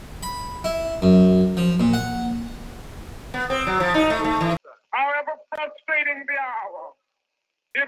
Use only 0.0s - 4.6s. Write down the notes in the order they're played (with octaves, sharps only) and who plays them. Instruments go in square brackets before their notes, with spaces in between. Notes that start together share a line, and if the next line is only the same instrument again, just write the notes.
[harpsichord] B5
E4
F#2
F3
A#2
F#5
[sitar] B3
C4
F#3
F3
D#4
A3
A3
E3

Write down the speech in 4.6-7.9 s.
sir. however frustrating the hour, it